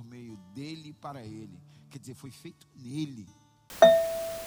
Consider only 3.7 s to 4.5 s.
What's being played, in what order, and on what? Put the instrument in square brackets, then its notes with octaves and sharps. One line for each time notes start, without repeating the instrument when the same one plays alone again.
[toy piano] E5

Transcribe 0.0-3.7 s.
meio dele, para ele. Quer dizer, foi feito nele,